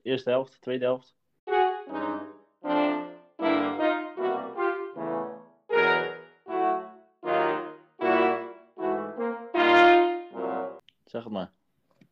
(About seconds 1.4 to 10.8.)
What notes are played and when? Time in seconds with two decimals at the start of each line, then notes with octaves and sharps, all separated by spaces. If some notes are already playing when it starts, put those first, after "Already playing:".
1.48 F#4 G#4
1.86 G2 E3 G#3 C#4 D#4
2.64 F2 C3 F3 C4 D4
3.40 G2 D3 G3 A#3 D4 E4
3.78 D#4 F4
4.16 C2 B2 G3 A#3 E4 F#4
4.56 F4 G4
4.94 E2 C#3 E3 A3
5.70 E2 B2 F#3 G#4 A#4
6.47 A2 F#3 A3 E4 F#4
7.24 D#2 D#3 F#3 A#3 D#4 F4
8.00 A#2 G3 A#3 E4 F#4
8.78 G#2 E3 A3 E4 F#4
9.16 A#3 C4
9.54 A#2 G3 A#3 D#4 F4
10.31 C2 A#2 F#3